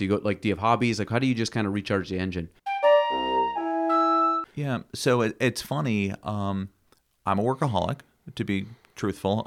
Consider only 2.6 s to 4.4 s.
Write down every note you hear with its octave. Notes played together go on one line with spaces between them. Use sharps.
G5
D5 A#5
C2
E4 G#5
E6